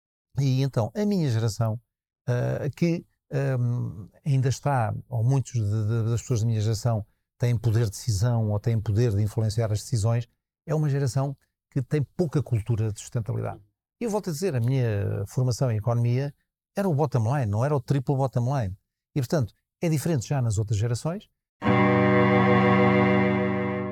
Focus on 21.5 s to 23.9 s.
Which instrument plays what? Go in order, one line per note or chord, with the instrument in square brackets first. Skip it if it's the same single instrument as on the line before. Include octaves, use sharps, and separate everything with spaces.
[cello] G2 B2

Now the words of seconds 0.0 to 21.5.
E então, a minha geração, uh, que um, ainda está, ou muitos de, de, das pessoas da minha geração têm poder de decisão ou têm poder de influenciar as decisões, é uma geração que tem pouca cultura de sustentabilidade. E eu volto a dizer, a minha formação em economia era o bottom line, não era o triple bottom line. E, portanto, é diferente já nas outras gerações